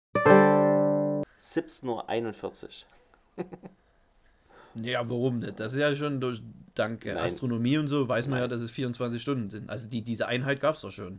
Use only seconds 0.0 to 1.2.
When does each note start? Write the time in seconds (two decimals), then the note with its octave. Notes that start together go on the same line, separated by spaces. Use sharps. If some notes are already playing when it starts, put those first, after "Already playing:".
0.15 D5
0.25 D3 G3 A4 C5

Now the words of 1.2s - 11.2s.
17.41 Uhr. Ja, warum nicht? Das ist ja schon durch dank Nein. Astronomie und so, weiß man Nein. ja, dass es 24 Stunden sind. Also die, diese Einheit gab es doch schon.